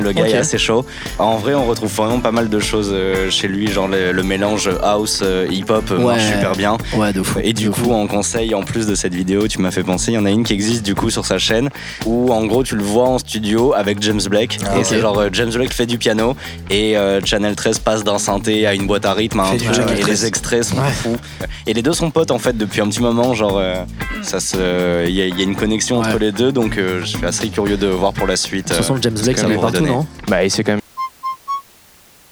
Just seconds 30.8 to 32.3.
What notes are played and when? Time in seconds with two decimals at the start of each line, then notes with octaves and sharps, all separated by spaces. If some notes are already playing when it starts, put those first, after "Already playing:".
30.97 C6
31.23 C6
31.48 C#6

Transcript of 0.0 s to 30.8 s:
et le gars est assez chaud. En vrai, on retrouve vraiment pas mal de choses euh, chez lui, genre le, le mélange house, euh, hip-hop marche super bien. Ouais, de fou. Et du de coup, fou. en conseil, en plus de cette vidéo, tu m'as fait penser, il y en a une qui existe du coup sur sa chaîne où en gros tu le vois en studio avec James Blake. Ah, et c'est genre James Blake fait du piano et euh, Channel 13 passe d'un synthé à une boîte à rythme, à un truc, et 13. les extraits sont Ouais. fous. Et les deux sont potes en fait depuis un petit moment, genre euh, ça se, il y, a- il y a une connexion entre Ouais. les deux, donc euh, je suis assez curieux de voir pour la suite. De toute façon, euh, James Blake, ça va partout, non Bah, il s'est quand même